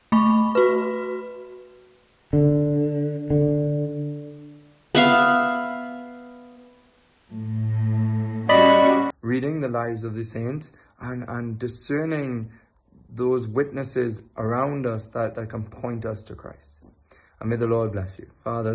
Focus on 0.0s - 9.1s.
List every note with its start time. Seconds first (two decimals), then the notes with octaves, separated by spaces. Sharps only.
0.12 A3 B5 C#6
0.55 F#4 B4
2.33 D3
3.30 D3
4.95 B3 E5 F5
7.34 A2
8.49 G3 C#4 F#4 D5 D#5 B5